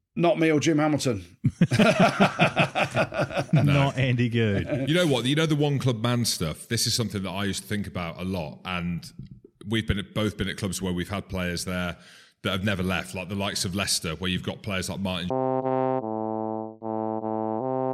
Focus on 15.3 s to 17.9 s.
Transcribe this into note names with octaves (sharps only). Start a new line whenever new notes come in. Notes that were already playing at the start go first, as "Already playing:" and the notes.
Already playing: C3
C3
A2
A2
A2
C3